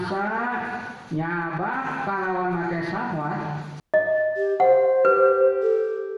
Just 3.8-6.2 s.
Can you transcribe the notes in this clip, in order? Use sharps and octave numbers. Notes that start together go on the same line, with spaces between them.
D#5
G4
C5 F#5
G4 B4
A4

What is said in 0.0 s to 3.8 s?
masa nyaba kalawan make sahwat